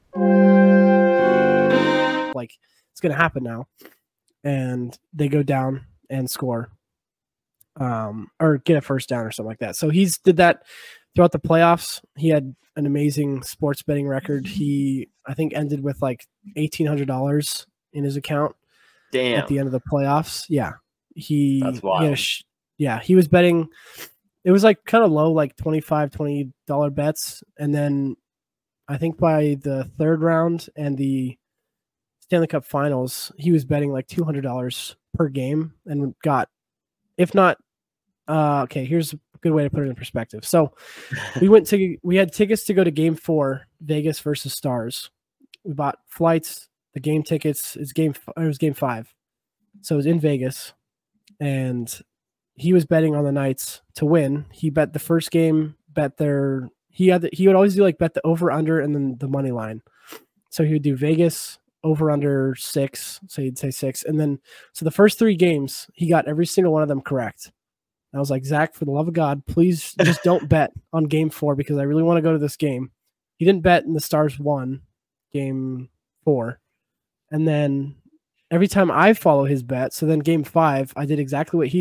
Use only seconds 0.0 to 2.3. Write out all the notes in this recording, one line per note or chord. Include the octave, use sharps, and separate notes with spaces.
G3 F4 C5 G5
G1 F#4
C4 D#4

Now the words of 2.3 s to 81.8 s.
Like it's gonna happen now," and they go down and score, um, or get a first down or something like that. So he's did that throughout the playoffs. He had an amazing sports betting record. He I think ended with like eighteen hundred dollars in his account damn. at the end of the playoffs. Yeah, he That's he sh- yeah, he was betting it was like kind of low, like 25 20 dollar bets, and then I think by the third round and the Stanley Cup Finals, he was betting like two hundred dollars per game and got, if not, uh, okay. Here's a good way to put it in perspective. So we went to we had tickets to go to Game Four, Vegas versus Stars. We bought flights, the game tickets. It's game. It was Game Five, so it was in Vegas, and he was betting on the Knights to win. He bet the first game, bet their he had the, he would always do like bet the over under and then the money line. So he would do Vegas over under six, so he'd say six, and then so the first three games he got every single one of them correct. I was like, Zach, for the love of God, please just don't bet on game four because I really want to go to this game. He didn't bet and the Stars won game four. And then every time I follow his bet, so then game five, I did exactly what he